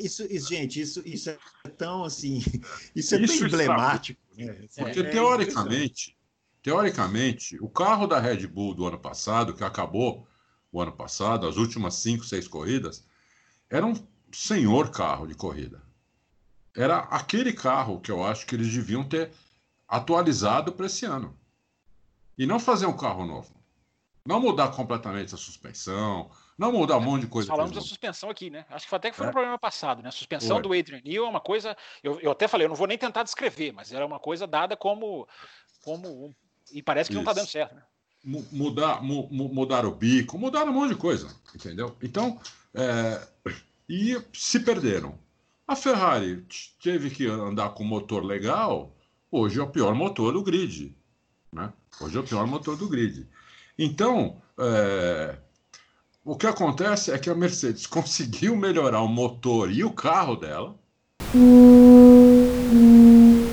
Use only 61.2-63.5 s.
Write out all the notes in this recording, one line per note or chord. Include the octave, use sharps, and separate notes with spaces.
B3
A#3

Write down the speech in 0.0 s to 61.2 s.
isso, isso, gente, isso, isso é tão assim, isso é isso tão emblemático. Né? Porque é, teoricamente, teoricamente, o carro da Red Bull do ano passado, que acabou o ano passado, as últimas cinco, seis corridas, era um senhor carro de corrida. era aquele carro que eu acho que eles deviam ter atualizado para esse ano. E não fazer um carro novo. Não mudar completamente a suspensão, não mudar um monte de coisa. Falamos da suspensão aqui, né? Acho que até que foi é. no programa passado, né? A suspensão foi. do Adrian Newey é uma coisa. Eu, eu até falei, eu não vou nem tentar descrever, mas era uma coisa dada como. como e parece que Isso. não está dando certo, né? Mudar, mu, mudar o bico, mudar um monte de coisa, entendeu? Então, é, e se perderam. A Ferrari teve que andar com motor legal, hoje é o pior motor do grid. Né? Hoje é o pior motor do grid. Então, é, o que acontece é que a Mercedes conseguiu melhorar o motor e o carro dela